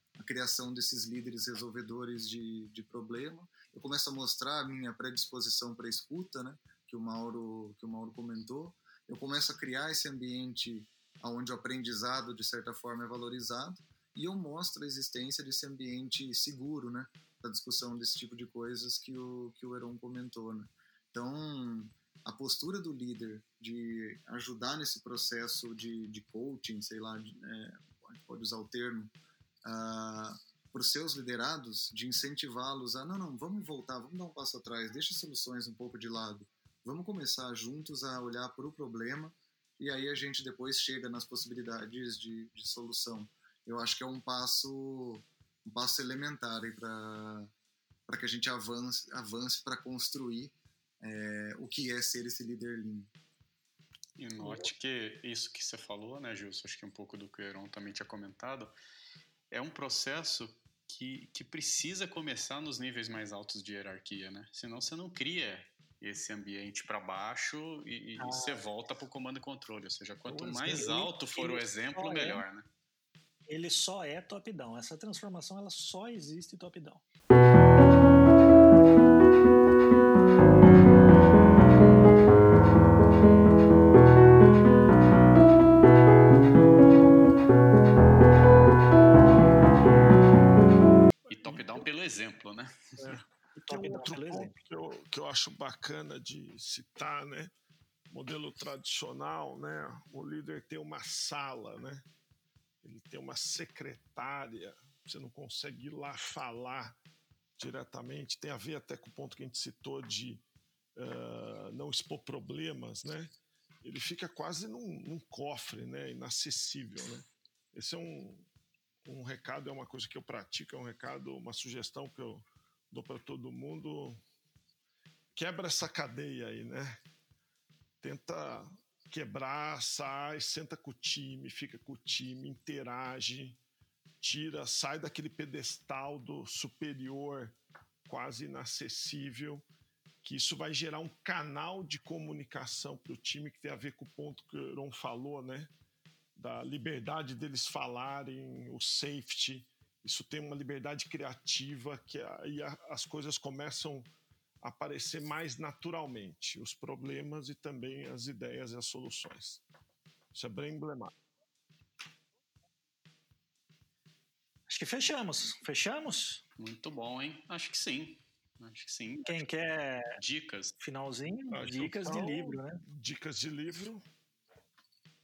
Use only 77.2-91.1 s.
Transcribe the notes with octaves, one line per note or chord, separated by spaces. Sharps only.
B2
E2
C#4
C#4
E4
E4
E3
B3
F#4
B3
F#4
B3
F#3
G#1
F#2
B3
E2
G#3
B1
G#3
G#4
G#2
E2
E2
G#3
G#3
E3
E2
B2
F#4
G#3
B3
B1
B1
E4
E4
B2
G#4
C#3
E3
C#4
C#4
C#4
B2
G#3
E1
B2
B4
B2
E4
C#2
E3
C#2
B2
F#3
F#2
G#3
E4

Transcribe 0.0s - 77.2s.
a criação desses líderes resolvedores de, de problema. Eu começo a mostrar a minha predisposição para escuta, né, que o Mauro que o Mauro comentou. Eu começo a criar esse ambiente onde o aprendizado de certa forma é valorizado e eu mostro a existência desse ambiente seguro, né, para discussão desse tipo de coisas que o que o Heron comentou, né. Então, a postura do líder de ajudar nesse processo de, de coaching, sei lá, de, é, pode usar o termo, uh, para os seus liderados, de incentivá-los a, não, não, vamos voltar, vamos dar um passo atrás, deixa soluções um pouco de lado, vamos começar juntos a olhar para o problema e aí a gente depois chega nas possibilidades de, de solução eu acho que é um passo um passo elementar para para que a gente avance avance para construir é, o que é ser esse líder lean. E note que isso que você falou, né, Gilson, acho que um pouco do que o Heron também tinha comentado, é um processo que, que precisa começar nos níveis mais altos de hierarquia, né? Senão você não cria esse ambiente para baixo e, ah. e, você volta para o comando e controle. Ou seja, quanto mais alto for o exemplo, melhor, né? Ele só é top-down. Essa transformação ela só existe top-down.